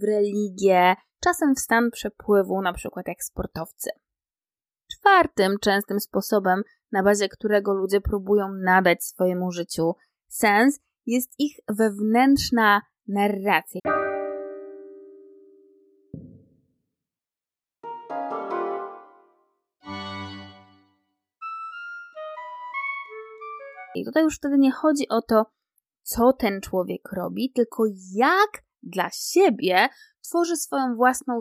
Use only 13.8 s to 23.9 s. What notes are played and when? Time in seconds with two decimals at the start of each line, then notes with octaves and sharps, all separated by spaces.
13.85 D4 D#4 G4
17.83 A#4
18.10 C#4 D#4 B4 F5
18.30 G3 A#3 A4 C#6
18.50 F4 G4 B4 F#5
19.85 G2 D4 F#5 B5 C#6
21.42 E6
21.72 F6
22.16 D#5
22.37 B5
22.74 C#6
23.10 A4
23.41 D6
23.60 C#5
23.76 F#5